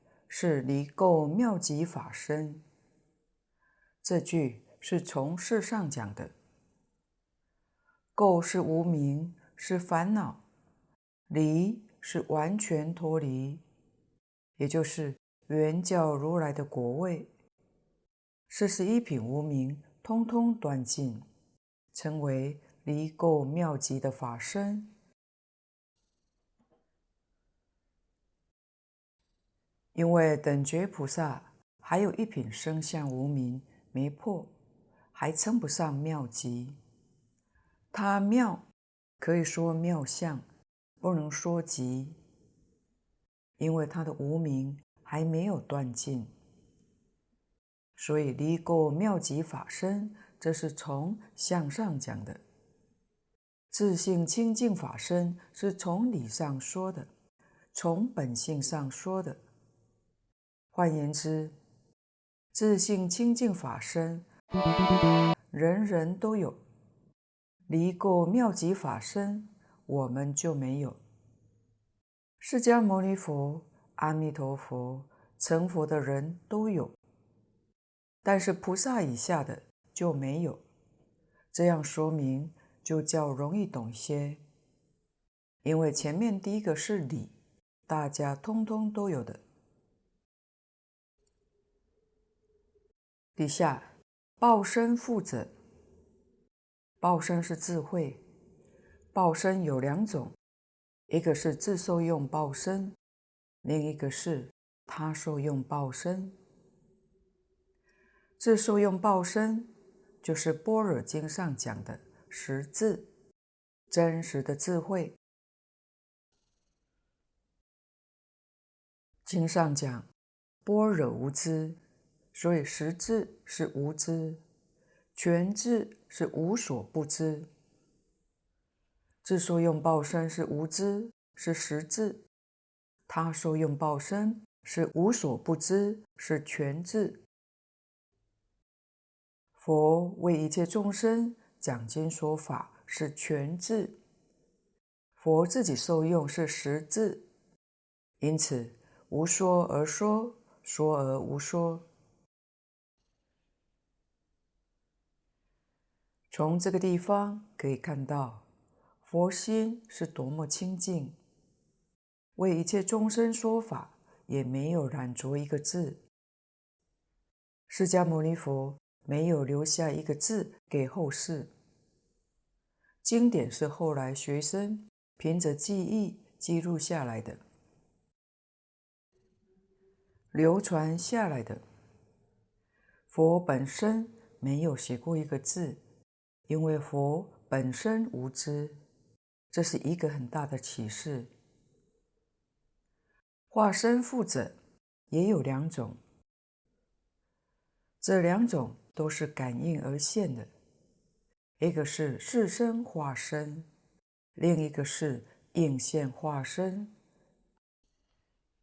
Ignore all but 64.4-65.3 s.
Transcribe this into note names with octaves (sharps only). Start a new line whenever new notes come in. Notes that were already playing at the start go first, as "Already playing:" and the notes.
F#3 A3 E4 D5 F#5
E3
F#3
F#3
E3